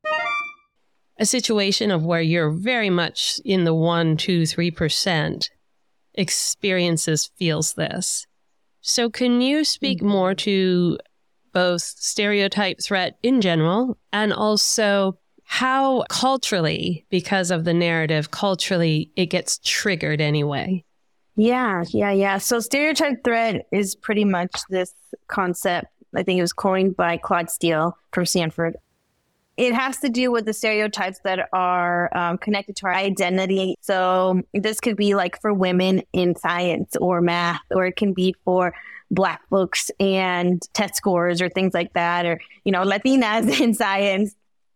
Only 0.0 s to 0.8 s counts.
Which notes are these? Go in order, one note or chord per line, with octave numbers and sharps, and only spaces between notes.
D#5
A#5
F5
D6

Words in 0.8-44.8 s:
a situation of where you're very much in the one, two, three percent experiences feels this. So can you speak mm-hmm. more to both stereotype threat in general and also how culturally, because of the narrative, culturally, it gets triggered anyway. Yeah, yeah, yeah. So stereotype threat is pretty much this concept. I think it was coined by Claude Steele from Stanford. It has to do with the stereotypes that are um, connected to our identity. So this could be like for women in science or math, or it can be for black folks and test scores or things like that, or, you know, Latinas in science.